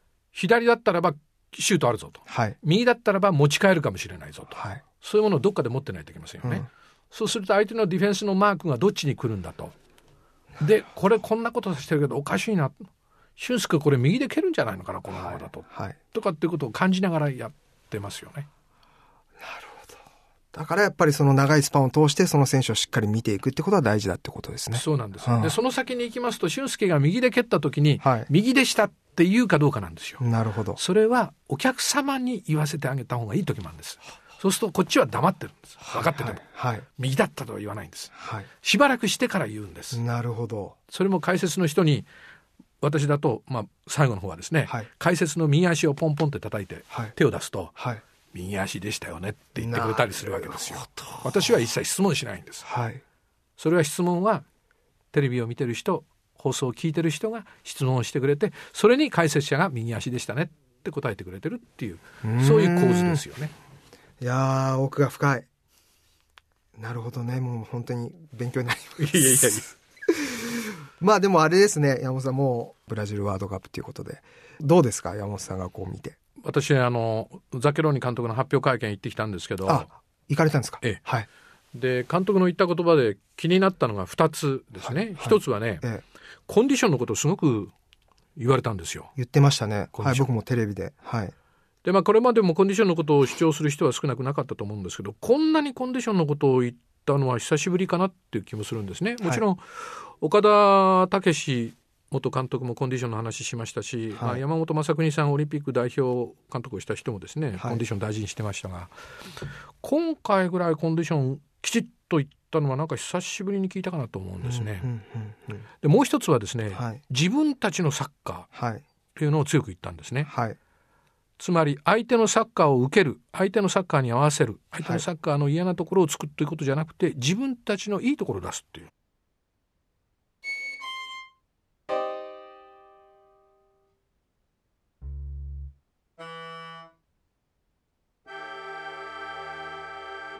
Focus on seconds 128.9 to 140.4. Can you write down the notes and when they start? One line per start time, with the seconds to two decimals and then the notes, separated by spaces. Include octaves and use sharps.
130.44 C#7
130.82 C6
131.89 D#4 G4 C5 D5 D#5
135.02 C#2
136.18 E3
138.27 D#2 G4 A4 E5 G5 G6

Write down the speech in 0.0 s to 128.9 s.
左だったらばシュートあるぞと。はい。右だったらば持ち帰るかもしれないぞと。はい。そういうものをどっかで持ってないといけませんよね。うんそうすると相手のディフェンスのマークがどっちに来るんだと。で、これこんなことしてるけどおかしいな。俊介これ右で蹴るんじゃないのかな、このままだと。はい。とかっていうことを感じながらやってますよね。だからやっぱりその長いスパンを通してその選手をしっかり見ていくってことは大事だってことですね。そうなんです。うんで、その先に行きますと、俊介が右で蹴った時に、はい右でしたって言うかどうかなんですよ。なるほど。それはお客様に言わせてあげた方がいい時もあるんです。そうするとこっちは黙ってるんです。分かってても。はい。はい。右だったとは言わないんです。はい。しばらくしてから言うんです。なるほど。それも解説の人に、私だと、まあ、最後の方はですね、はい解説の右足をポンポンって叩いて、はい手を出すと、はい。右足でしたよねって言ってくれたりするわけですよ。私は一切質問しないんです。はい。それは質問は、テレビを見てる人、放送を聞いてる人が質問をしてくれて、それに解説者が右足でしたねって答えてくれてるっていう、そういう構図ですよね。いやー、奥が深い。なるほどね。もう本当に勉強になります。いやいやいや。まあでもあれですね。山本さんもうブラジルワールドカップということで。どうですか？山本さんがこう見て。私、あの、ザケローニ監督の発表会見行ってきたんですけど、あ、行かれたんですか？ええはい。で、監督の言った言葉で気になったのが2つですね。はいはい1つはね、ええ。コンディションのことをすごく言われたんですよ。言ってましたね。はい。僕もテレビで。はい。で、まあこれまでもコンディションのことを主張する人は少なくなかったと思うんですけど、こんなにコンディションのことを言ったのは久しぶりかなっていう気もするんですね。もちろん、岡田武史元監督もコンディションの話しましたし、はいまあ、山本昌邦さんオリンピック代表監督をした人もですね、はいコンディション大事にしてましたが、今回ぐらいコンディションきちっと言ったのはなんか久しぶりに聞いたかなと思うんですね。うん、うん、うん。で、もう一つはですね、はい自分たちのサッカーっはい。ていうのを強く言ったんですね。はい。つまり相手のサッカーを受ける、相手のサッカーに合わせる、相手のサッカーの嫌なところを作るということじゃなくて、自分たちのいいところを出すっていう。